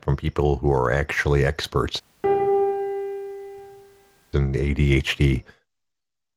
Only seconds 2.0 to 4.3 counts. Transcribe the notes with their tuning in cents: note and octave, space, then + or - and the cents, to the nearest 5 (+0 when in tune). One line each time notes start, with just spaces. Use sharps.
G4 +20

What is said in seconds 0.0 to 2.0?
from people who are actually experts